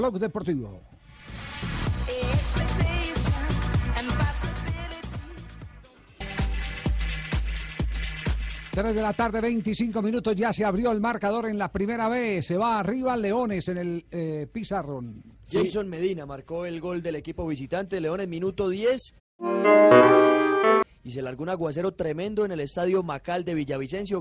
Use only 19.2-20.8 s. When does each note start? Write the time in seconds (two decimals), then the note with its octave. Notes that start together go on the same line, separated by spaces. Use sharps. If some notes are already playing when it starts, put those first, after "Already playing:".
19.42 G3 A#3 F4
19.64 G#3 D#4 G#4
19.91 B2
20.03 G4
20.63 A3 B3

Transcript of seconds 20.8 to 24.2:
y se largó un aguacero tremendo en el estadio Macal de Villavicencio.